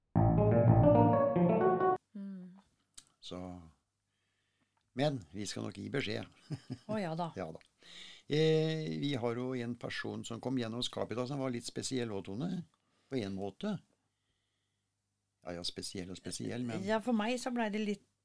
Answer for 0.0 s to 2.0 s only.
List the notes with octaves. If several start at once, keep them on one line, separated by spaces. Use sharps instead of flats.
A1
G#3
A#2
A1
D4
A#3
C#5
F3
A3
F#4
F#4